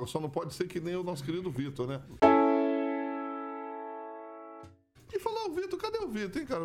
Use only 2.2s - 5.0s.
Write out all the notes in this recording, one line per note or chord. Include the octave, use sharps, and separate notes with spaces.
C#4 E4 A4 E5 G#5